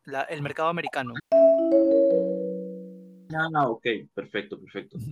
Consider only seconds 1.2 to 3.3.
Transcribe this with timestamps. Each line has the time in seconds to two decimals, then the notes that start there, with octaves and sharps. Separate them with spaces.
1.32 C#4 E5
1.58 E4
1.72 C#5
1.85 C#4
1.91 A#4
2.10 F#3 B4
2.37 F#3